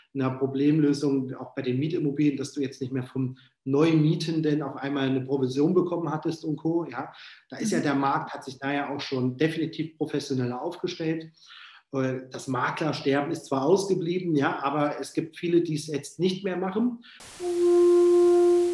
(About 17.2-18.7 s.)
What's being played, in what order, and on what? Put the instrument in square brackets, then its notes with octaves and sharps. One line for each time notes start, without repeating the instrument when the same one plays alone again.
[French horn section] F4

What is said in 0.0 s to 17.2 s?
einer Problemlösung, auch bei den Mietimmobilien, dass du jetzt nicht mehr vom Neumietenden auf einmal eine Provision bekommen hattest und Co. Ja, da ist ja mhm. der Markt, hat sich da ja auch schon definitiv professioneller aufgestellt. Äh, das Maklersterben ist zwar ausgeblieben, ja, aber es gibt viele, die es jetzt nicht mehr machen.